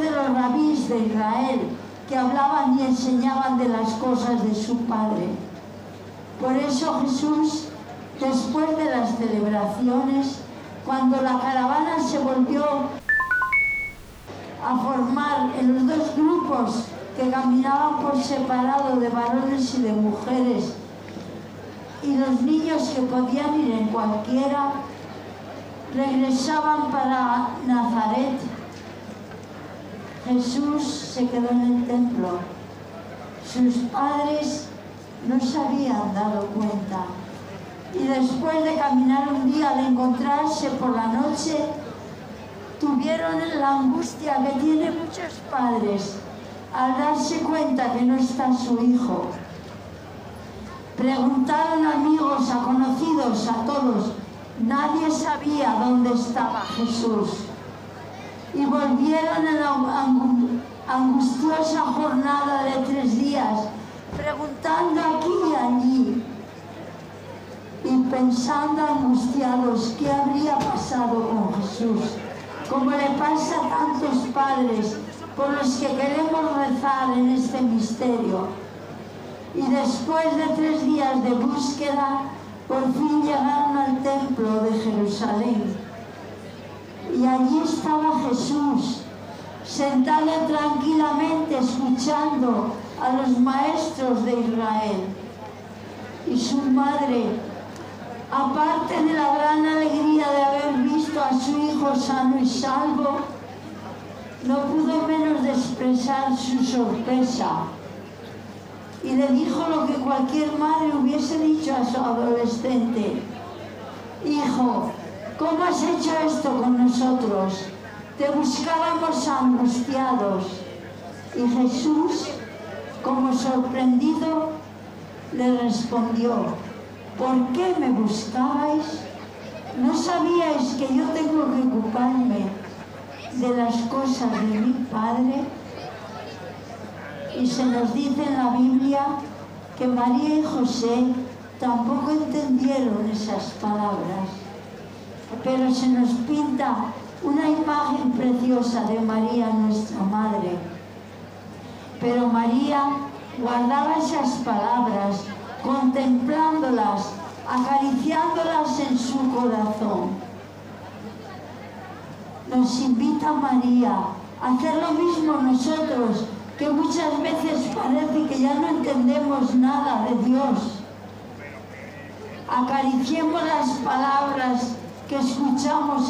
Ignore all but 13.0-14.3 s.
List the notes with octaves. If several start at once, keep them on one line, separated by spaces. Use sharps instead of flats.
A6
C6
F#6
C6
C#7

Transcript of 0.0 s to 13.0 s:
de los rabís de Israel que hablaban y enseñaban de las cosas de su Padre. Por eso Jesús, después de las celebraciones, cuando la caravana se volvió